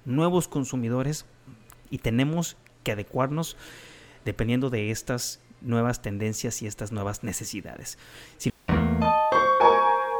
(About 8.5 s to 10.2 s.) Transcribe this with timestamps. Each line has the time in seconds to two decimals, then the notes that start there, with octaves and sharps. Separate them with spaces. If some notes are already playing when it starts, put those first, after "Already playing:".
8.69 E2 A3 A#3
9.02 D#5 A5
9.32 C5 C#6
9.60 A#4 G#5 C#6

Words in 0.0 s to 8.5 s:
nuevos consumidores y tenemos que adecuarnos dependiendo de estas nuevas tendencias y estas nuevas necesidades. Si